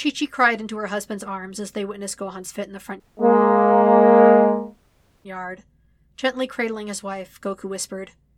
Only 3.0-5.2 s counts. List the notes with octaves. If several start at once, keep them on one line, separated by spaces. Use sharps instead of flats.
G#3 A#3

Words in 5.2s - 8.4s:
yard. Gently cradling his wife, Goku whispered,